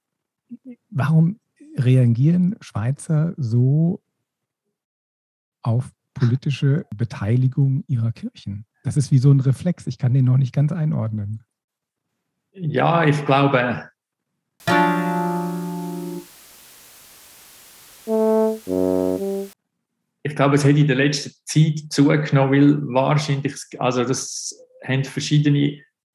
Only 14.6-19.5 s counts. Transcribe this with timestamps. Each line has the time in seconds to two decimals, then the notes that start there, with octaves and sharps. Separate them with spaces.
14.67 F3 F#3 D4
18.08 A3
18.67 F#2
19.19 G3